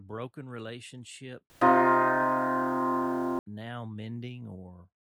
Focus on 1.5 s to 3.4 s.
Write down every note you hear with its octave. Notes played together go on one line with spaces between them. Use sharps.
C3 D#4 F4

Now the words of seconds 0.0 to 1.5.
broken relationship